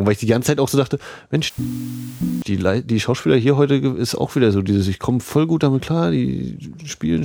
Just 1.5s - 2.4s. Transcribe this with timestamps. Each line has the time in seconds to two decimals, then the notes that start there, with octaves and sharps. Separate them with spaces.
1.58 B2 B3 D4
2.21 F3 B3 D4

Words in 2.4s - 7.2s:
die, die Schauspieler hier heute ist auch wieder so dieses, ich komme voll gut damit klar, die spielen